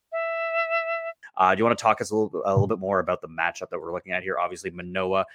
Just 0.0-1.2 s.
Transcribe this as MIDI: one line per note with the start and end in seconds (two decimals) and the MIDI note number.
0.12 1.09 76